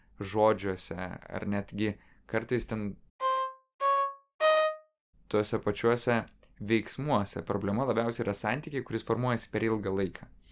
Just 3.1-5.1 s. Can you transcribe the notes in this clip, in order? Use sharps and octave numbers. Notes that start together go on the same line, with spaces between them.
C5
C#5
D#5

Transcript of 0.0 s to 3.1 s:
žodžiuose, ar netgi kartais ten